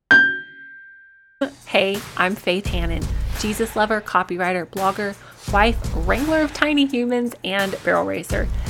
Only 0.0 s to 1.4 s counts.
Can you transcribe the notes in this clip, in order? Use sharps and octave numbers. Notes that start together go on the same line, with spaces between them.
G6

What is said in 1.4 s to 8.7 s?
hey, I'm Faith Hanan, Jesus lover, copywriter, blogger, wife, wrangler of tiny humans, and barrel racer.